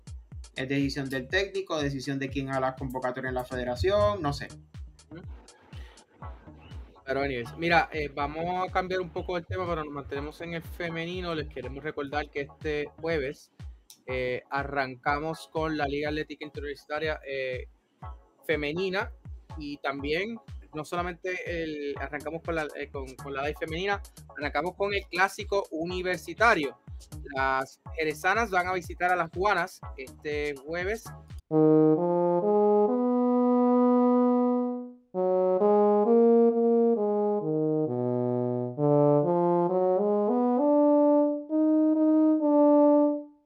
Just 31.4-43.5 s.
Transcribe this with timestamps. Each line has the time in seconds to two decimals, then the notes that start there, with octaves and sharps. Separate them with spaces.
31.52 D#3
31.98 F3
32.43 G#3
32.88 B3
35.15 F#3
35.61 G#3
36.06 A#3
36.51 A#3
36.97 G#3
37.42 D#3
37.88 B2
38.78 D3
39.24 F3
39.69 F#3
39.99 G#3
40.30 B3
40.59 D4
41.51 D#4
41.96 D#4
42.42 D4